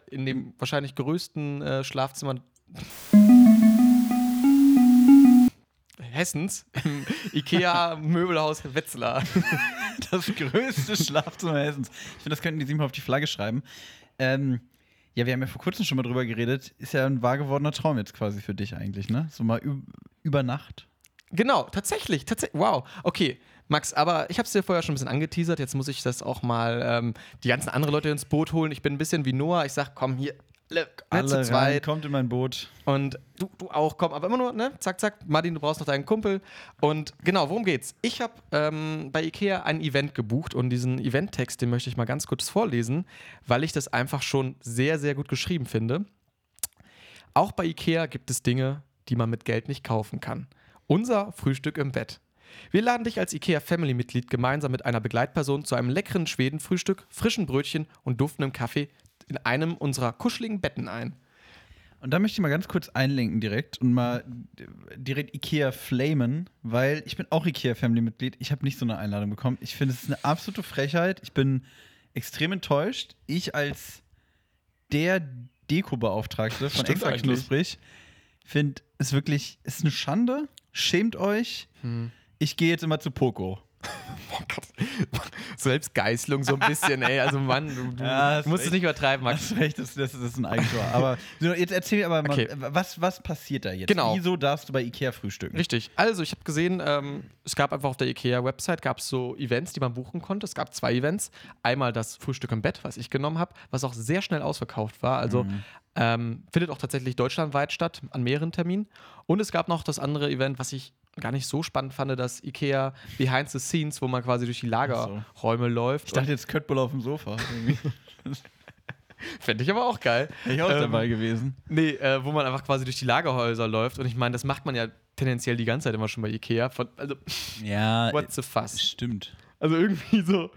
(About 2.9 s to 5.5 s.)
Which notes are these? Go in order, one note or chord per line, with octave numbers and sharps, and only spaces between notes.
G#3
B3
A3
A3
B3
B3
C#4
B3
C#4
B3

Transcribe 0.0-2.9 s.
in dem wahrscheinlich größten äh, Schlafzimmer